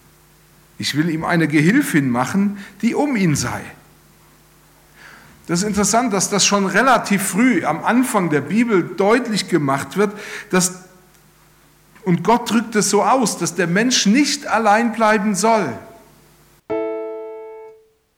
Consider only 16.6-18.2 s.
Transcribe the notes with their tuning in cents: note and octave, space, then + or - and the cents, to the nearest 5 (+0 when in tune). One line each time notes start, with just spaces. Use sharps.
E4 +0 A4 +0